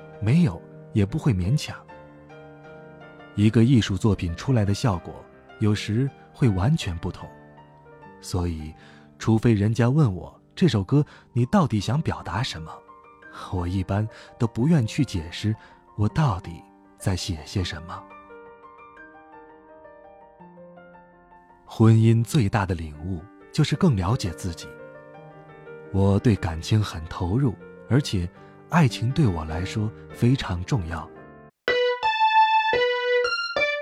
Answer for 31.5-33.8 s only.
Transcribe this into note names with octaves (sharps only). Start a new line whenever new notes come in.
B4
A5
B4
F6
D5